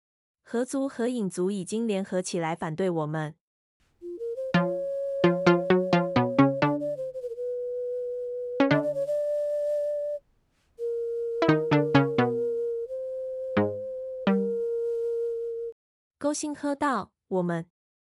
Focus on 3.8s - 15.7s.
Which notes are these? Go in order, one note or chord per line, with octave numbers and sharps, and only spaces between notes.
F4
A#4
C5
F3 F4 C#5
F3 F4
F3 F4
F#3 F#4
F3 F4
B2 B3
C#3 C#4
D3 D4 D5
D5
C5
C5
B4
A#4
B4
C#4
D3 D4 D#5
D5
C#5
D5
A#4
E4
D#3 D#4
D3 D4
C#3 C#4
B2 B3
C5
G#2 G#3
G3 A#4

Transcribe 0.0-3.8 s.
河族和影族已经联合起来反对我们。”